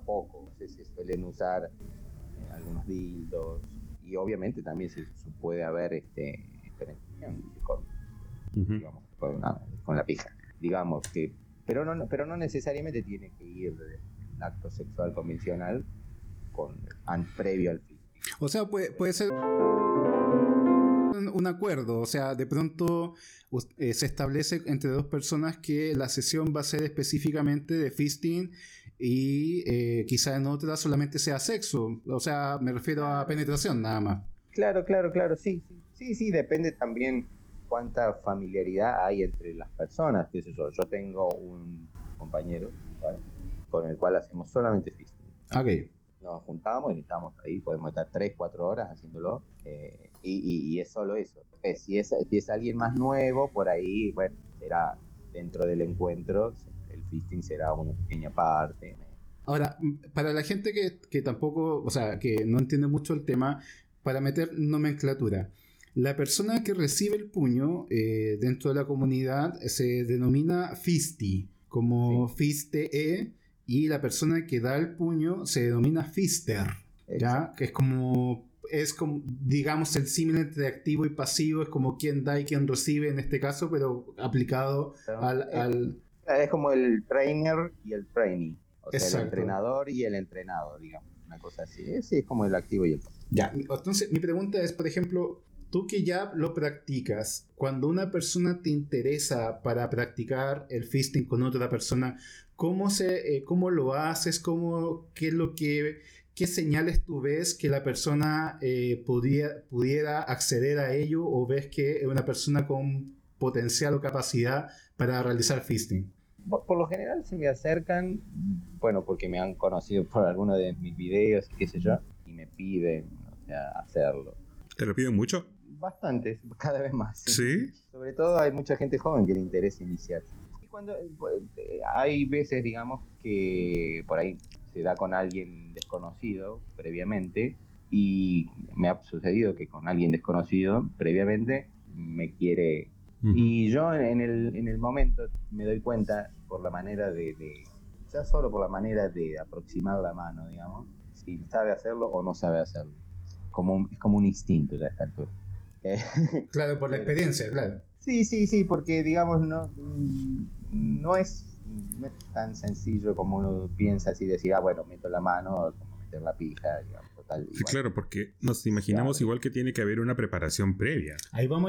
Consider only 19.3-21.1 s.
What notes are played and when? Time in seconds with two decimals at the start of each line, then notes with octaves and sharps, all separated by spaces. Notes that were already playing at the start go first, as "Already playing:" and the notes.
Already playing: C3 C5
19.42 A4
19.59 G#3 F4
19.78 F4
19.95 C3 D4
20.05 B3
20.13 C4
20.31 C3 B3
20.48 C4
20.66 G#3 F4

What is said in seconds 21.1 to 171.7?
un, acuerdo, o sea, de pronto eh, se establece entre dos personas que la sesión va a ser específicamente de fisting y eh, quizá en otra solamente sea sexo, o sea, me refiero a penetración nada más. Claro, claro, claro, sí, sí, sí, depende también cuánta familiaridad hay entre las personas, qué sé yo, yo tengo un compañero con el cual hacemos solamente fisting. Ok nos juntamos y estamos ahí, podemos estar 3, 4 horas haciéndolo, eh, y, es solo eso. si, es, si es alguien más nuevo, por ahí, bueno, será dentro del encuentro, el fisting será una pequeña parte. Ahora, para la gente que, tampoco, o sea, que no entiende mucho el tema, para meter nomenclatura, la persona que recibe el puño eh, dentro de la comunidad se denomina fisti, como fiste y la persona que da el puño se denomina fister, ¿ya? Que es como, es como, digamos, el símil entre activo y pasivo, es como quien da y quien recibe en este caso, pero aplicado al, Es como el trainer y el trainee, o sea, el entrenador y el entrenado, digamos, una cosa así. Sí, es como el activo y el pasivo. Ya, entonces mi pregunta es, por ejemplo, tú que ya lo practicas, cuando una persona te interesa para practicar el fisting con otra persona, ¿cómo, se, eh, cómo lo haces? ¿Cómo, qué, es lo que, ¿Qué señales tú ves que la persona eh, pudiera, pudiera acceder a ello o ves que es una persona con potencial o capacidad para realizar fisting? Por, lo general se me acercan, bueno, porque me han conocido por alguno de mis videos, qué sé yo, y me piden hacerlo. ¿Te lo piden mucho? Bastantes, cada vez más. ¿Sí? Sobre todo hay mucha gente joven que le interesa iniciar. Cuando pues, hay veces, digamos, que por ahí se da con alguien desconocido previamente y me ha sucedido que con alguien desconocido previamente me quiere. Y yo en el, en el momento me doy cuenta por la manera de, ya solo por la manera de aproximar la mano digamos si sabe hacerlo o no sabe hacerlo. Como es como un instinto ya esta altura. Claro, por la experiencia, claro. Sí, sí, sí, porque digamos, no, no es, tan sencillo como uno piensa así decir, ah, bueno, meto la mano, como meter la pija, digamos. Tal, sí, claro, porque nos imaginamos igual que tiene que haber una preparación previa. Ahí vamos